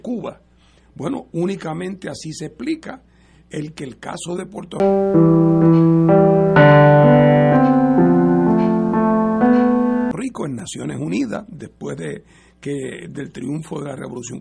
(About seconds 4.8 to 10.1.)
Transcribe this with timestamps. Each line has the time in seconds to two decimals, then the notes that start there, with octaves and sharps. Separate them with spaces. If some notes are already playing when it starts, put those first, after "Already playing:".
Already playing: G3
5.14 E3
5.61 E3
6.09 G3
6.56 D3
7.03 B3
7.52 C4
7.98 F3
8.46 A3
8.93 A3
9.41 B3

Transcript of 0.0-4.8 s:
Cuba. Bueno, únicamente así se explica el que el caso de Puerto